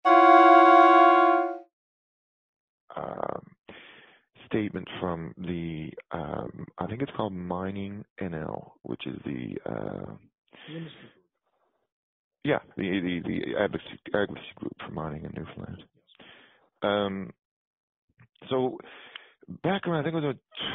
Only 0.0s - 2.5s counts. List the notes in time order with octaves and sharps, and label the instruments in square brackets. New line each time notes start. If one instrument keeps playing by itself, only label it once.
[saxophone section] E4 F4 C#5 F5 F#5